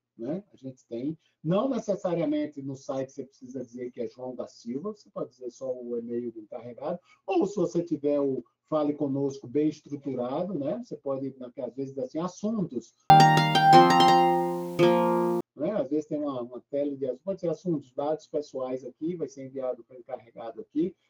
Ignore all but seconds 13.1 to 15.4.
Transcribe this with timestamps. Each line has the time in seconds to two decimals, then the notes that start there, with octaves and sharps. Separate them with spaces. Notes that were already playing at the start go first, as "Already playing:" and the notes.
Already playing: D#3 G3 A#3 F5 G5
13.20 A#5
13.37 F5
13.55 G5
13.73 F3 C4 C6
13.90 A#5
14.00 C6
14.08 A#5
14.79 F3 A#3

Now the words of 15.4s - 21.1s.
né? Às vezes tem uma, uma tela de pode ser assuntos, dados pessoais aqui, vai ser enviado para encarregado aqui.